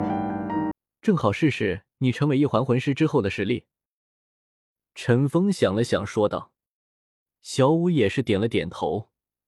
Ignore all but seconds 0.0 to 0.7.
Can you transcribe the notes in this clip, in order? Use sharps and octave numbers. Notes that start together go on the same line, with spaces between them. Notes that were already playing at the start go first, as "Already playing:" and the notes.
Already playing: A1 G2 D#3 F#5
G5
G5
D#3 A#5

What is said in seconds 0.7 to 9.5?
正好试试你成为一环魂师之后的实力。”陈峰想了想说道：“小五也是点了点头。